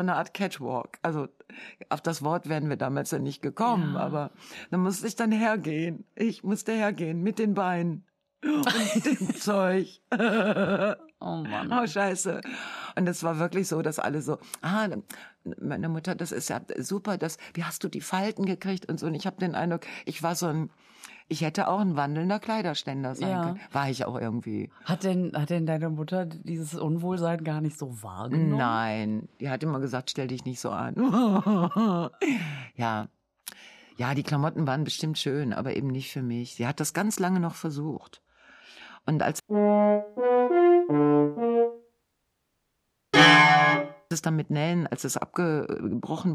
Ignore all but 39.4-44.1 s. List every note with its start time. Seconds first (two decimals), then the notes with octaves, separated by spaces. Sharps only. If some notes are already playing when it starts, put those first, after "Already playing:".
39.51 G#3
40.18 B3
40.50 F4
40.90 D3
41.37 A#3
43.14 D3 E3 G#4